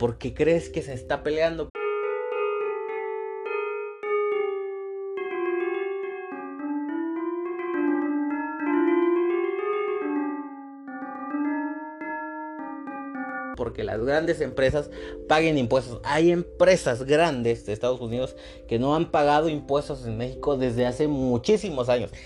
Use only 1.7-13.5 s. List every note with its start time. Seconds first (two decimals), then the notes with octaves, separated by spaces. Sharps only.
1.75 G#4 A#4
2.03 A4 B4
2.32 G#4 A#4
2.60 G4 A4
2.89 G4 A4
3.45 G#4 A#4
4.03 G#4
4.32 G4
5.17 F#4
5.31 F4
5.46 F#4
5.60 G4
5.74 G4
6.03 F#4
6.32 C#4
6.59 D4
6.89 E4
7.16 F4
7.46 F#4
7.59 F4
7.74 D4
7.88 C#4
8.02 D4
8.30 D#4
8.60 D4
8.66 F4
8.73 E4
8.88 F4
9.02 F4
9.16 F#4
9.30 G4
9.44 F#4
9.59 G#4
9.73 G4
9.88 F#4
10.02 D4
10.16 C#4
10.88 C4
11.02 C#4
11.15 C#4
11.30 D4
11.45 D#4
12.01 D#4
12.59 C#4
12.87 C#4
13.15 C4
13.29 C4